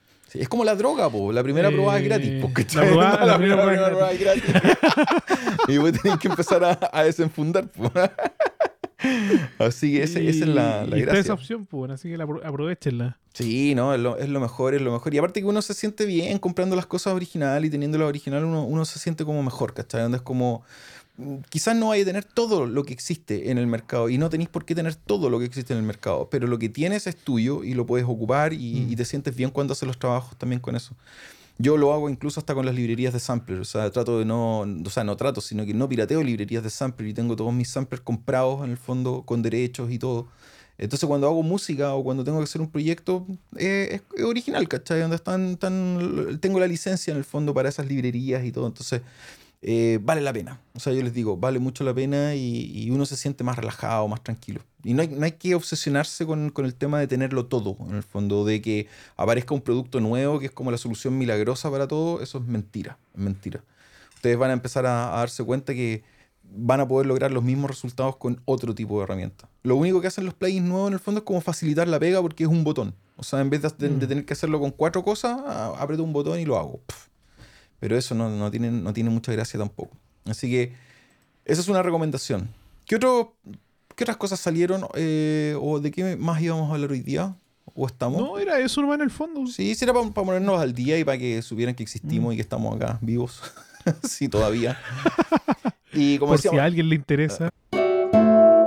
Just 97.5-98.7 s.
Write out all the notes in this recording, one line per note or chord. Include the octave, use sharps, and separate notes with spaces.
F#4 G4 D5 E5
A3 E4 F#4 C5 E5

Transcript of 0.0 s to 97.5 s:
Sí, Es como la droga, po. La primera Eh, probada es gratis, po, la probada- la primera primera probada es gratis. y después tenés que empezar a, a desenfundar, po. Así que ese- esa es la, la y está esa gracia. opción, pues, así que la apro- aprovechenla. Sí, no, es lo, es lo mejor, es lo mejor. Y aparte que uno se siente bien comprando las cosas originales y teniendo la original, uno, uno se siente como mejor, ¿cachai? Donde es como. mm, Quizás no vaya a tener todo lo que existe en el mercado y no tenéis por qué tener todo lo que existe en el mercado, pero lo que tienes es tuyo y lo puedes ocupar y, Mm. y te sientes bien cuando haces los trabajos también con eso. Yo lo hago incluso hasta con las librerías de sampler, o sea, trato de no, o sea, no trato, sino que no pirateo librerías de sampler y tengo todos mis samplers comprados en el fondo con derechos y todo. Entonces cuando hago música o cuando tengo que hacer un proyecto, eh, es, original, ¿cachai? Donde están, tan, tengo la licencia en el fondo para esas librerías y todo. Entonces eh, vale la pena. O sea, yo les digo, vale mucho la pena y, y uno se siente más relajado, más tranquilo. Y no hay, no hay que obsesionarse con, con el tema de tenerlo todo, en el fondo, de que aparezca un producto nuevo que es como la solución milagrosa para todo. Eso es mentira, es mentira. Ustedes van a empezar a, a darse cuenta que van a poder lograr los mismos resultados con otro tipo de herramienta. Lo único que hacen los plugins nuevos en el fondo es como facilitar la pega porque es un botón. O sea, en vez de, de- Mm. de tener que hacerlo con cuatro cosas, aprieto un botón y lo hago. Pf. Pero eso no, no, tiene, no tiene mucha gracia tampoco. Así que esa es una recomendación. ¿Qué, otro, qué otras cosas salieron? eh, ¿O de qué más íbamos a hablar hoy día? ¿O estamos? No, era eso nomás en el fondo. Sí, sí era para ponernos al día y para que supieran que existimos y que estamos acá vivos. sí, todavía. Y como Por si decíamos, a alguien le interesa.